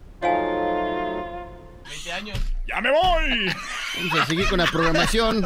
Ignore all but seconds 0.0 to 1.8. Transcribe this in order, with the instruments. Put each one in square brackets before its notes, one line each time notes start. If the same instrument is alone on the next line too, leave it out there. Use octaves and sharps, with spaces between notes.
[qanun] F3 [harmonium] F#3 A3 D#4 [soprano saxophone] F4 [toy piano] C#5 F5 G#5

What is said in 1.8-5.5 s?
20 años. Ya me voy. Vamos a seguir con la programación.